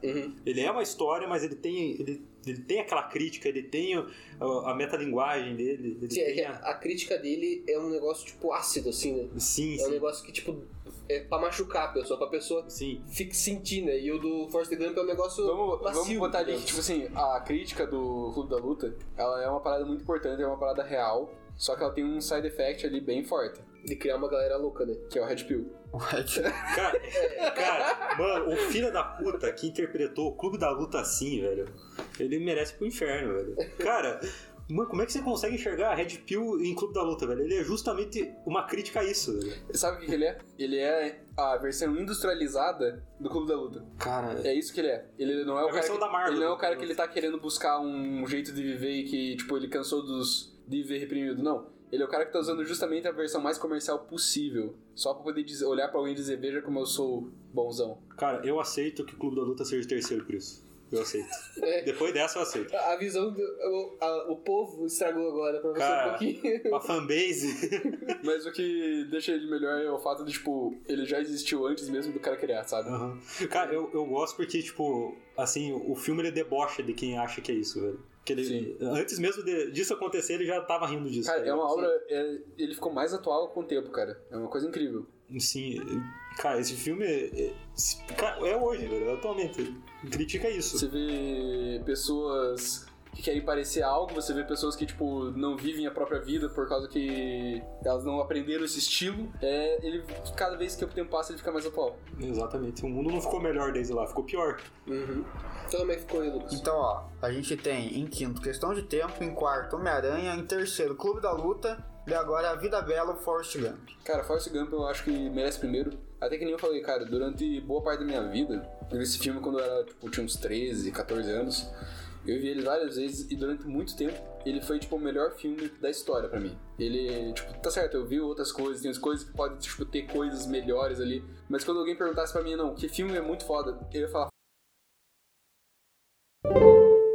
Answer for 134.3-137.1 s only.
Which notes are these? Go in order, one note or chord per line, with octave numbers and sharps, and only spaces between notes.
D5
G4
C5
A4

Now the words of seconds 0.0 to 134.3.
Uhum. Ele é uma história, mas ele tem ele, ele tem aquela crítica, ele tem a, a metalinguagem dele, ele Sim, é a, a, a crítica dele é um negócio, tipo, ácido, assim, né? sim, É um sim, negócio que, tipo, é pra machucar a pessoa, pra pessoa sim. fique sentir, né? E o do Forrest Gump é um negócio Vamos, macio. vamos botar ali que, tipo assim, a crítica do Clube da Luta, ela é uma parada muito importante, é uma parada real, só que ela tem um side effect ali bem forte, De criar uma galera louca, né? que é o Red Pill. What? Cara, cara, mano, o filho da puta que interpretou o Clube da Luta assim, velho, ele merece pro inferno, velho. Cara, Mano, como é que você consegue enxergar Red Pill em Clube da Luta, velho? Ele é justamente uma crítica a isso, velho. Sabe o que, que ele é? Ele é a versão industrializada do Clube da Luta. Cara, É isso que ele é. Ele não é o É a cara. versão que, da Marvel ele não é o do cara que ele tá querendo buscar um jeito de viver e que, tipo, ele cansou dos de viver reprimido. Não. Ele é o cara que tá usando justamente a versão mais comercial possível. Só pra poder dizer- olhar pra alguém e dizer, veja como eu sou bonzão. cara, eu aceito que o Clube da Luta seja terceiro por isso. Eu aceito. É. Depois dessa eu aceito. A visão do. O, a- o povo estragou agora pra você Cara, um pouquinho. A fanbase. Mas o que deixa ele melhor é o fato de, tipo, ele já existiu antes mesmo do cara criar, sabe? Aham. Cara, eu, eu gosto porque, tipo, assim, o filme ele debocha de quem acha que é isso, velho. Que ele, Sim. antes mesmo de- disso acontecer, ele já tava rindo disso. Cara, tá é uma obra. é- ele ficou mais atual com o tempo, cara. É uma coisa incrível. Sim, cara, esse filme é, é- é hoje, velho, atualmente. Critica isso. Você vê pessoas que querem parecer algo, você vê pessoas que, tipo, não vivem a própria vida por causa que elas não aprenderam esse estilo. É, ele, cada vez que o tempo passa, ele fica mais atual. Exatamente. O mundo não ficou melhor desde lá, ficou pior. Uhum. Então como é que ficou aí, Lucas? Então, ó, a gente tem em quinto Questão de Tempo, em quarto Homem-Aranha, em terceiro Clube da Luta e agora A Vida Bela, Forrest Gump. Cara, Forrest Gump eu acho que merece primeiro. Até que nem eu falei, cara, durante boa parte da minha vida, eu vi esse filme quando eu era, tipo, tinha uns 13, 14 anos. Eu vi ele várias vezes e durante muito tempo ele foi, tipo, o melhor filme da história pra mim. Ele, tipo, tá certo, eu vi outras coisas, tem as coisas que podem, tipo, ter coisas melhores ali. Mas quando alguém perguntasse pra mim, não, que filme é muito foda, eu ia falar